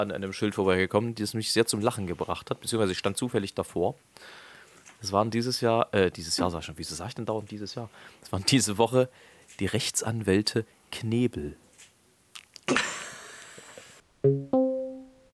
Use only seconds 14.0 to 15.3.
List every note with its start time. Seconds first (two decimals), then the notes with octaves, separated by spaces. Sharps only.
14.24 C#3
14.53 C4